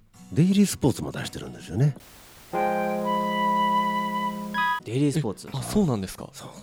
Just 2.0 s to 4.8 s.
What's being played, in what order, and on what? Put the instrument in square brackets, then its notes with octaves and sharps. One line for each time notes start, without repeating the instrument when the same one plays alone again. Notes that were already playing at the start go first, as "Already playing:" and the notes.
[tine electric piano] F3 G#3 [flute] G5
[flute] B5
[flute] B5 [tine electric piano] D#6 G#6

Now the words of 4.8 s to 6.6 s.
デイリースポーツ。あそうなんですか？